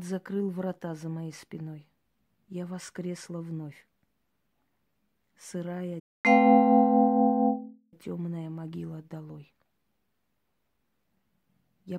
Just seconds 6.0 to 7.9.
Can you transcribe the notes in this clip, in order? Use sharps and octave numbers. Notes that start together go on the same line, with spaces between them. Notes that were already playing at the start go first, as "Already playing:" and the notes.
A3 C4 B4 F5 G5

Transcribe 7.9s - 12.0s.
темная могила долой. Я